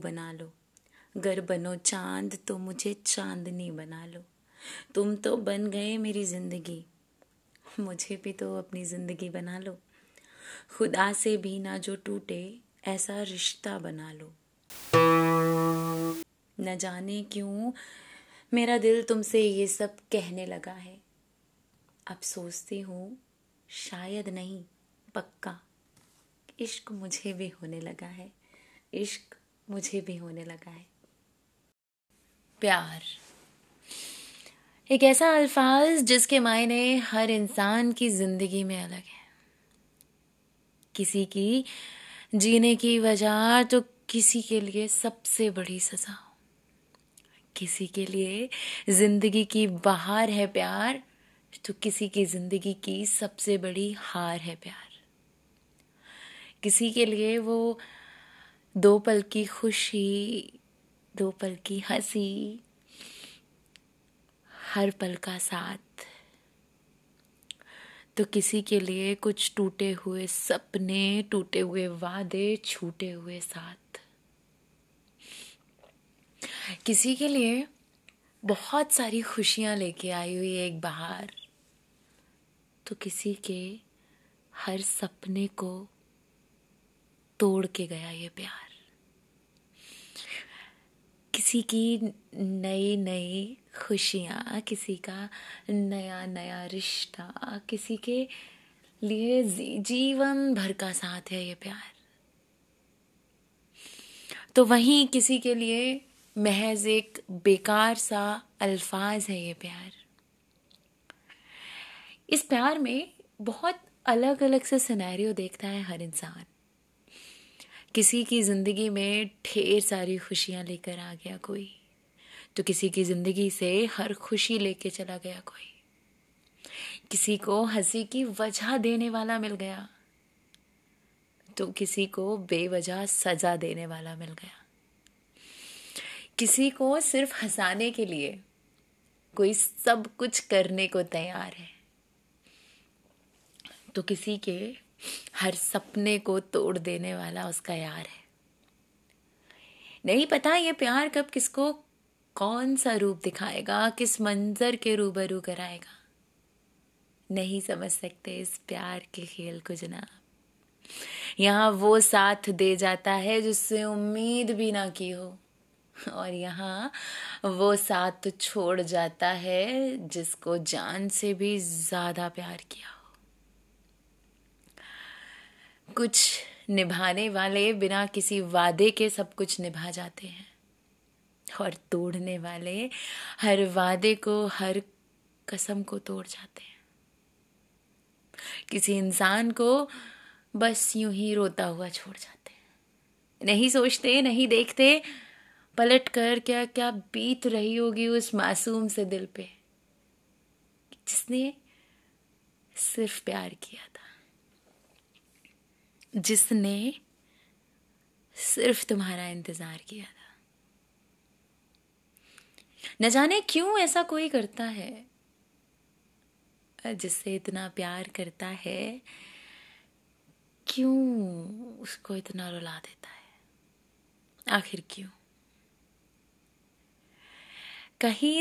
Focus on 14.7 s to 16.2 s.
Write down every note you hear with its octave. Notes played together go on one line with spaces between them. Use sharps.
E3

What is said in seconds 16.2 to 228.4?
न जाने क्यों मेरा दिल तुमसे ये सब कहने लगा है। अब सोचती हूँ, शायद नहीं, पक्का। इश्क मुझे भी होने लगा है। इश्क मुझे भी होने लगा है। प्यार। एक ऐसा अल्फाज जिसके मायने हर इंसान की ज़िंदगी में अलग है। किसी की जीने की वजह तो किसी के लिए सबसे बड़ी सजा हो। किसी के लिए ज़िंदगी की बाहर है प्यार तो किसी की ज़िंदगी की सबसे बड़ी हार है प्यार। किसी के लिए वो दो पल की खुशी, दो पल की हँसी हर पल का साथ। तो किसी के लिए कुछ टूटे हुए सपने, टूटे हुए वादे, छूटे हुए साथ। किसी के लिए बहुत सारी खुशियाँ लेके आई हुई एक बाहर। तो किसी के हर सपने को तोड़ के गया ये प्यार। किसी की नई नई खुशियाँ, किसी का नया नया रिश्ता, किसी के लिए जीवन भर का साथ है ये प्यार। तो वहीं किसी के लिए महज एक बेकार सा अल्फाज है ये प्यार। इस प्यार में बहुत अलग अलग से सिनेरियो देखता है हर इंसान। किसी की ज़िंदगी में ढेर सारी खुशियाँ लेकर आ गया कोई। तो किसी की ज़िंदगी से हर खुशी लेके चला गया कोई। किसी को हँसी की वजह देने वाला मिल गया। तो किसी को बेवजह सजा देने वाला मिल गया। किसी को सिर्फ़ हंसाने के लिए कोई सब कुछ करने को तैयार है। तो किसी के हर सपने को तोड़ देने वाला उसका यार है। नहीं पता ये प्यार कब किसको कौन सा रूप दिखाएगा, किस मंजर के रूबरू कराएगा? नहीं समझ सकते इस प्यार के खेल को जनाब। यहाँ वो साथ दे जाता है जिससे उम्मीद भी ना की हो। और यहाँ वो साथ छोड़ जाता है जिसको जान से भी ज़्यादा प्यार किया हो। कुछ निभाने वाले बिना किसी वादे के सब कुछ निभा जाते हैं। और तोड़ने वाले हर वादे को, हर कसम को तोड़ जाते हैं। किसी इंसान को बस यूँ ही रोता हुआ छोड़ जाते हैं। नहीं सोचते, नहीं देखते, पलट कर क्या क्या बीत रही होगी उस मासूम से दिल पे। जिसने सिर्फ़ प्यार किया था। जिसने सिर्फ़ तुम्हारा इंतज़ार किया न जाने क्यों ऐसा कोई करता है। जिससे इतना प्यार करता है, क्यों उसको इतना रुला देता है? आखिर क्यों? कहीं